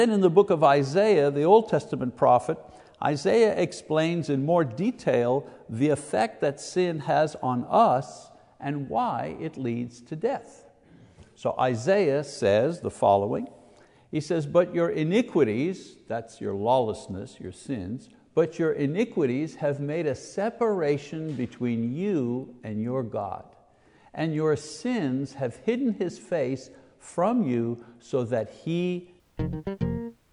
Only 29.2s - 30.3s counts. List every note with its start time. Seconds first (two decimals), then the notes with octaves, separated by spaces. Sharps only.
29.39 F1 F2 C3 D#3 F3
29.53 D#3
29.67 G3
29.81 F1 F2 C3 F3 A#3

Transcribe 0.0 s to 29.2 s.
then in the book of Isaiah, the Old Testament prophet, Isaiah explains in more detail the effect that sin has on us and why it leads to death. So Isaiah says the following He says, But your iniquities, that's your lawlessness, your sins, but your iniquities have made a separation between you and your God. And your sins have hidden His face from you so that He